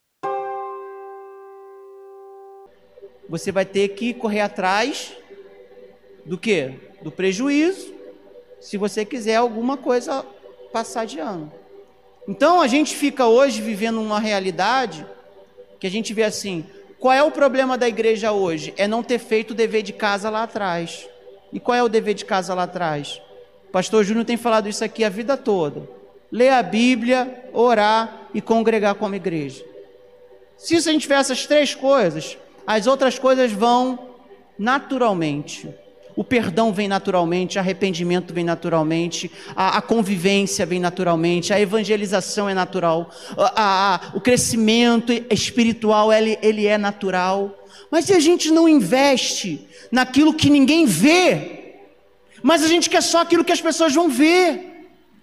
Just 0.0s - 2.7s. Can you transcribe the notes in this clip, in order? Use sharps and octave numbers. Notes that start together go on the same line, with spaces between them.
G4 C5